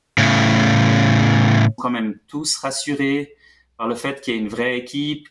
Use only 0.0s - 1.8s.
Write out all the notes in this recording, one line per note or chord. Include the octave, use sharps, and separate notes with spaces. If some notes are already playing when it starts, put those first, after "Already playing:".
A2 C#3